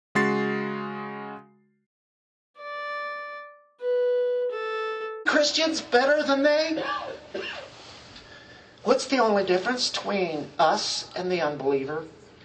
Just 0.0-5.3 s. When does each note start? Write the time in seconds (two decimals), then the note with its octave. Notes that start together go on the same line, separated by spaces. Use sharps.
0.15 C#3 G#3 F#4 C6 A6 C7
2.58 D5
3.81 B4
4.51 A4